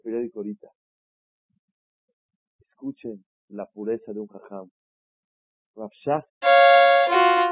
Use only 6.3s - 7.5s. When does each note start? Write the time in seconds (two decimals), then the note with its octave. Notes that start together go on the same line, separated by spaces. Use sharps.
6.44 C#5 F5
7.09 F4 F#4